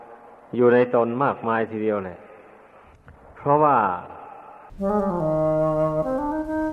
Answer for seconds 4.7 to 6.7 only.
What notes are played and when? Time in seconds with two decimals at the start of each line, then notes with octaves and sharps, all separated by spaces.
4.79 G3
4.89 G#3
5.00 G3
5.10 F3
5.20 D#3
6.04 C4
6.18 D4
6.32 D#4
6.46 D#4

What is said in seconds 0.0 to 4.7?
อยู่ในตนมากมายทีเดียวเลยเพราะว่า